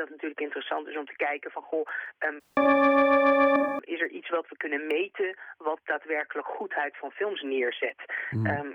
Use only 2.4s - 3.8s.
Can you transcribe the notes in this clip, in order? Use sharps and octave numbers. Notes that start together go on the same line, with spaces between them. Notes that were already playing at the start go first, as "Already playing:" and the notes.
C#4 D5